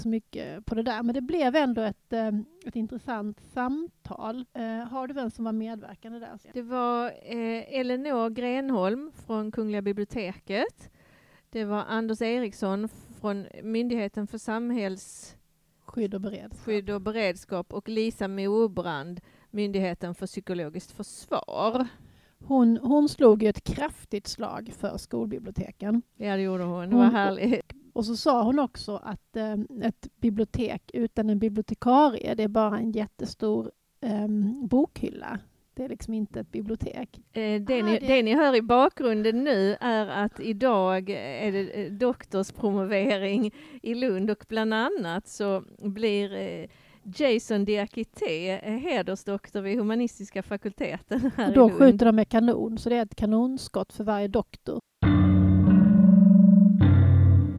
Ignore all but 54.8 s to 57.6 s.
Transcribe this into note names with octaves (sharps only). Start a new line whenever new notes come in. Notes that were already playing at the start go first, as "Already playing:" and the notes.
D1 F#2 D4
F#3 G#3
F#2 C3 C#4 D4